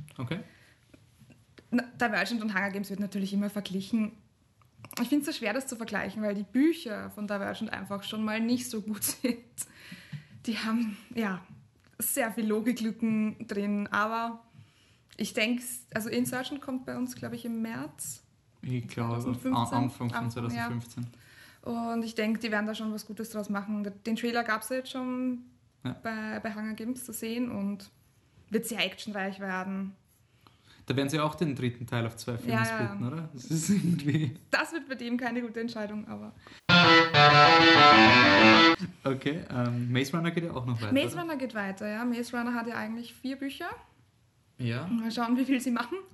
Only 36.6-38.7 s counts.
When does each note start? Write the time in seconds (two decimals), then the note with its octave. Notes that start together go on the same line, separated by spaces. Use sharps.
36.70 F3
36.84 E3
37.14 D3
37.30 D3
37.45 E3
37.60 E3
37.76 D3
37.92 A2
38.07 B2
38.22 G2
38.37 A2
38.52 E3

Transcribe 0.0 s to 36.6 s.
Okay. Divergent und Hunger Games wird natürlich immer verglichen. Ich finde es so schwer, das zu vergleichen, weil die Bücher von Divergent einfach schon mal nicht so gut sind. Die haben, ja, sehr viel Logiklücken drin, aber ich denke, also Insurgent kommt bei uns, glaube ich, im März. Ich glaube, 2015? An- Anfang von Anfang, ja. 2015. Und ich denke, die werden da schon was Gutes draus machen. Den Trailer gab es ja jetzt schon Ja. bei, bei Hunger Games zu sehen und wird sehr actionreich werden. Da werden sie auch den dritten Teil auf zwei Filme Ja, splitten, oder? Das ist irgendwie. Das wird bei dem keine gute Entscheidung, aber.